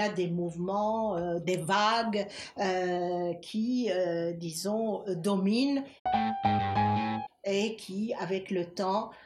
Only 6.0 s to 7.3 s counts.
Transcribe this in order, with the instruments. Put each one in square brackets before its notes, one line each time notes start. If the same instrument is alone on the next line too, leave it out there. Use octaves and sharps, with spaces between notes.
[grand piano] F#5
[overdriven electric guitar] A2 [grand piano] G5
[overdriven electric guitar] G#2 [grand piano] G5
[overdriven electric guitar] G2
[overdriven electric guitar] G#2 [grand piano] G#5
[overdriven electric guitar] A2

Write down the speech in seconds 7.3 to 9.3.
et qui, avec le temps,